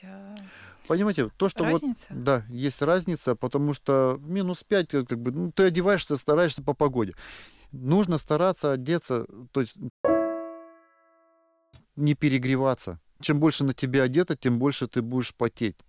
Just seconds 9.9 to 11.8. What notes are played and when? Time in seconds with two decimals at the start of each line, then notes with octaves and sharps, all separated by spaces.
10.04 E4 C#5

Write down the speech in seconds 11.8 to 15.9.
не перегреваться чем больше на тебя одето, тем больше ты будешь потеть.